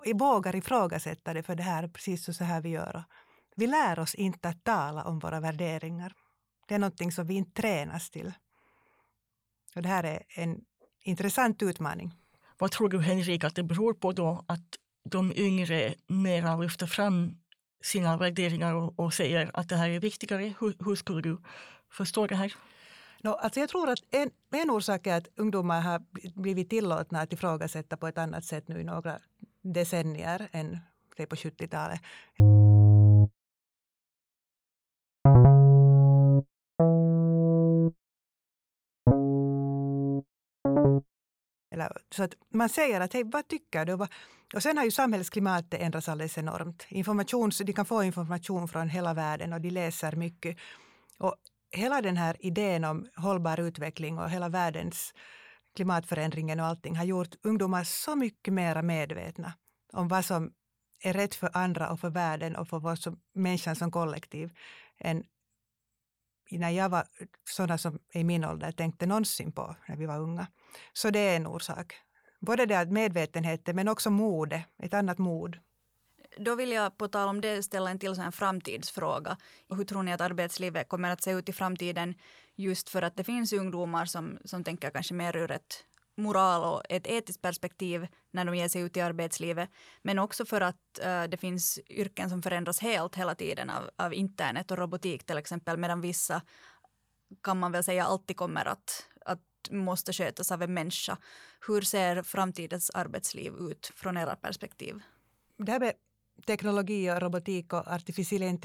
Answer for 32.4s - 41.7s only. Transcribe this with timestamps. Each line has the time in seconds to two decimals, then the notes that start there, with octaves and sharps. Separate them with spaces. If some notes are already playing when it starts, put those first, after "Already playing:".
Already playing: G#2
35.25 C#3
35.35 B2
35.44 C#3
36.80 E3
39.07 B2
39.11 C#3
40.65 C#3
40.76 D3
40.85 C#3